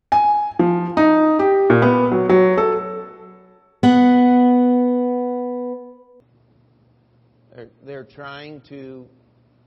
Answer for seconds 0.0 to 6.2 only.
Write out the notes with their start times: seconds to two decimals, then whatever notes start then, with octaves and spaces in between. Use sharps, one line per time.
0.12 G#5
0.59 F3
0.97 D#4
1.39 G4
1.70 A#2
1.82 B3
2.12 F#3
2.29 F#3
2.57 A4
3.83 B3 F#5